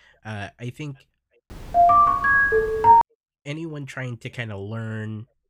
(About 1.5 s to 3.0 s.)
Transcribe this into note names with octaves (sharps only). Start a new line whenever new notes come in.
F5
D6
C#6
G#6
A4
A#5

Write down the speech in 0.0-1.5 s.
Uh, I think